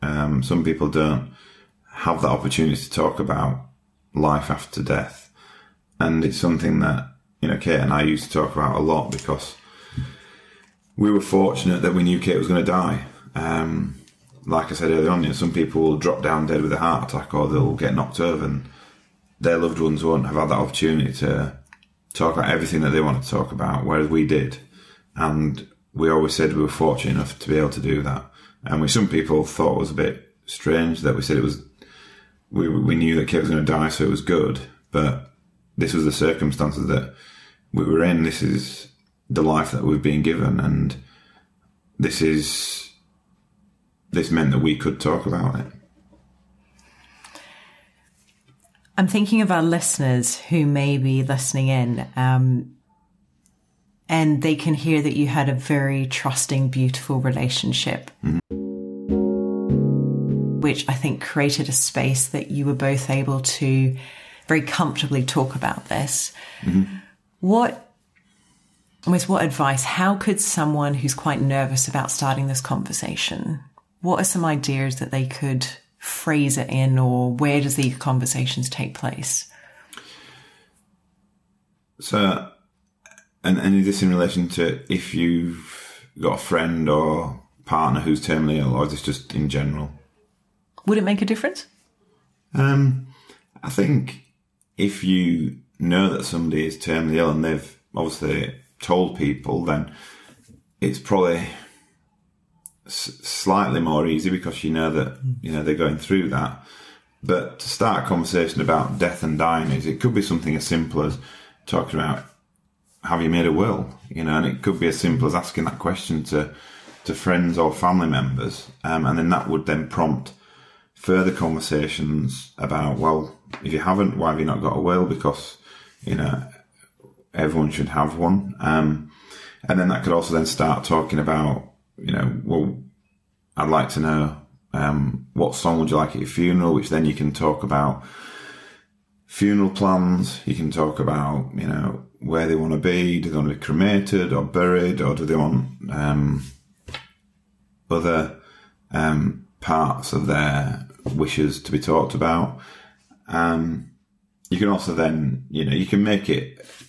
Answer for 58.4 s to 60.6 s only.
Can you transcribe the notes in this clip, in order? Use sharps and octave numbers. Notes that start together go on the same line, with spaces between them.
G#3 C#4 F#4 A#4
G#3 C#4 F#4 A#4
C#3 G#3 B3 D#4 G#4
C#3 G#3 B3 D#4 G#4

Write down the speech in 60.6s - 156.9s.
which I think created a space that you were both able to very comfortably talk about this. Mm-hmm. What, almost what advice, how could someone who's quite nervous about starting this conversation, what are some ideas that they could phrase it in, or where does these conversations take place? So, and, and is this in relation to if you've got a friend or partner who's terminally ill, or is this just in general? Would it make a difference? Um, I think if you know that somebody is terminally ill and they've obviously told people, then it's probably s- slightly more easy because you know that you know they're going through that. But to start a conversation about death and dying is it could be something as simple as talking about have you made a will? You know, and it could be as simple as asking that question to to friends or family members, um, and then that would then prompt further conversations about well, if you haven't, why have you not got a will? Because you know everyone should have one, um, and then that could also then start talking about you know well, I'd like to know um, what song would you like at your funeral, which then you can talk about funeral plans. You can talk about, you know, where they want to be. Do they want to be cremated or buried, or do they want um, other um, parts of their wishes to be talked about? Um, you can also then, you know, you can make it